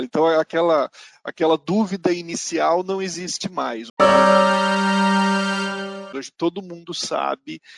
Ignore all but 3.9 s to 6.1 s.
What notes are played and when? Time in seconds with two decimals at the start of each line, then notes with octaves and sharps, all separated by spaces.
4.00 G3 C#5 D5 A#5 E6 F6 G6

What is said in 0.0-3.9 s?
Então, aquela, aquela dúvida inicial não existe mais.